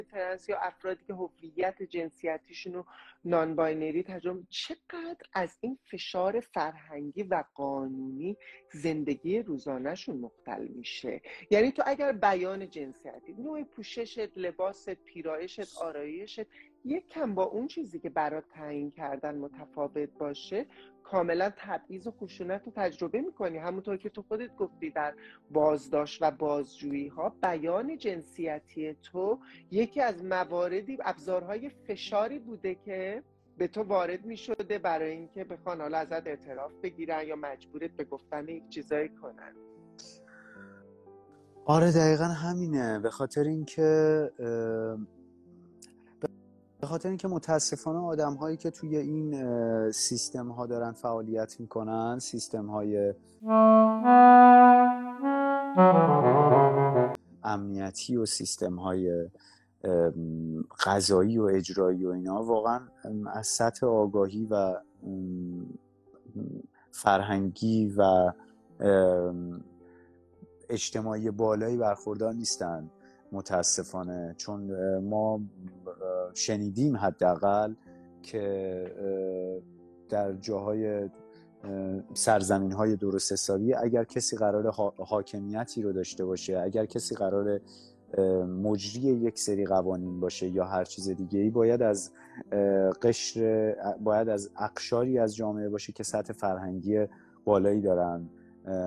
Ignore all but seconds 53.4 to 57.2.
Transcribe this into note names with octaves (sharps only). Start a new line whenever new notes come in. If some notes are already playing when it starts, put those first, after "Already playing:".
A3
B3
C#4
F#3
E3
D3
B2
D3
B2
C#3
C#3
B2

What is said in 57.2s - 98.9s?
امنیتی و سیستم های قضایی و اجرایی و اینا واقعا از سطح آگاهی و فرهنگی و اجتماعی بالایی برخوردار نیستن متاسفانه. چون ما شنیدیم حداقل که در جاهای سرزمین های درست حسابی اگر کسی قرار حاکمیتی رو داشته باشه اگر کسی قرار مجری یک سری قوانین باشه یا هر چیز دیگه ای باید از قشر باید از اقشاری از جامعه باشه که سطح فرهنگی بالایی دارن